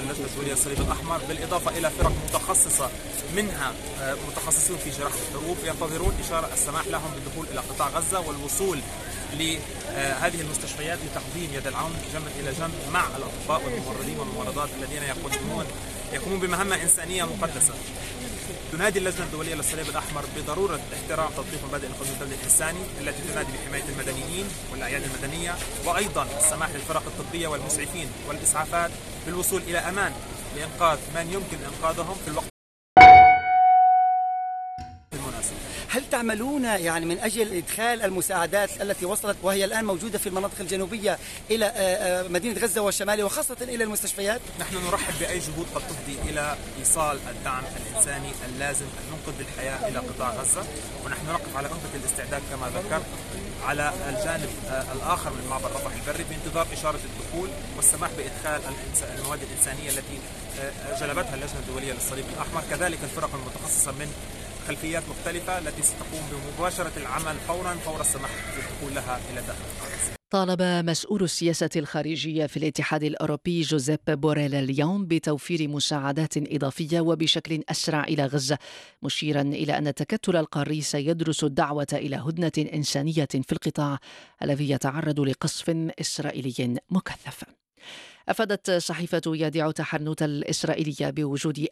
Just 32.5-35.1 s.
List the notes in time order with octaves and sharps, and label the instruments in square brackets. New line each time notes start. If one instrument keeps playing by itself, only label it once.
[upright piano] F#5 C#7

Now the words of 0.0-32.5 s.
اللجنة الدولية للصليب الأحمر بالإضافة إلى فرق متخصصة منها آه، متخصصون في جراحة الحروب ينتظرون إشارة السماح لهم بالدخول إلى قطاع غزة والوصول لهذه المستشفيات لتقديم يد العون جنبا إلى جنب مع الأطباء والممرضين والممرضات الذين يقومون يقومون بمهمة إنسانية مقدسة. تنادي اللجنة الدولية للصليب الأحمر بضرورة احترام تطبيق مبادئ القانون الدولي الإنساني التي تنادي بحماية المدنيين والأعيان المدنية وأيضا السماح للفرق الطبية والمسعفين والإسعافات بالوصول إلى أمان لإنقاذ من يمكن إنقاذهم في الوقت